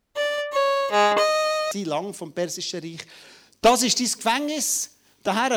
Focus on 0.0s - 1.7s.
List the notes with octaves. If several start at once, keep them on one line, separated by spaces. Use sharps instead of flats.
D5
C#5
G#3
D#5